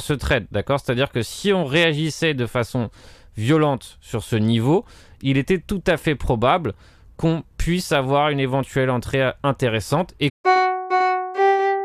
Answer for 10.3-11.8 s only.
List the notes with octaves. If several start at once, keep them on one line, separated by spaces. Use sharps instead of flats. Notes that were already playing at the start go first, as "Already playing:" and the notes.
F#4
F#4
G4